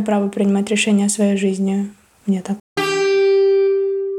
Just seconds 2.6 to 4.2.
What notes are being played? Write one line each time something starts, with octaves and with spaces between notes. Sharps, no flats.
G4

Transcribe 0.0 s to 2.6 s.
право принимать решения о своей жизни, мне так